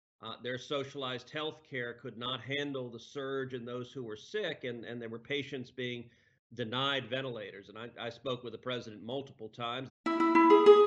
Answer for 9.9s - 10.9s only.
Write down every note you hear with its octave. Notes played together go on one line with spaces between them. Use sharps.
E4
E4
E4
G#4
G#4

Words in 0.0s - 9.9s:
uh, their socialized health care could not handle the surge in those who were sick, and, and there were patients being denied ventilators. And I, I spoke with the president multiple times.